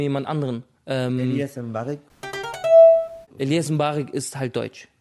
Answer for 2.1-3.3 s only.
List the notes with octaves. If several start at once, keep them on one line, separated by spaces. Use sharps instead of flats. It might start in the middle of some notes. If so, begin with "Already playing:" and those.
G4
G4
A#4
F#5
E5